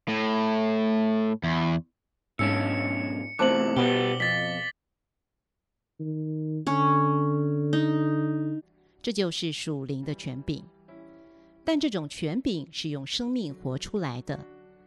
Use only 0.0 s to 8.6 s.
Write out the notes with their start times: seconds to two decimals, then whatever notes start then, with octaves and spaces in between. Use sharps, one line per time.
0.08 A2
1.43 E2
2.39 B1 G#2 C#4 D4 E6 C#7
3.39 E2 A2 C3 C5 A5 D6 F#6 F#7
3.77 B2 G3 B3 G4 G7
4.20 F2 A6 B6
6.00 D#3
6.67 D3 C#4 C#5
7.73 D#4